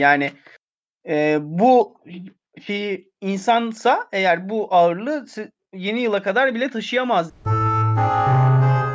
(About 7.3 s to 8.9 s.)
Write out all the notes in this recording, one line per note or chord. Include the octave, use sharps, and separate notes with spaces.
A2 A4
C4 D4 G#4
C3
G#4 C5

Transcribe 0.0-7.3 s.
yani e, bu şey insansa eğer bu ağırlığı yeni yıla kadar bile taşıyamaz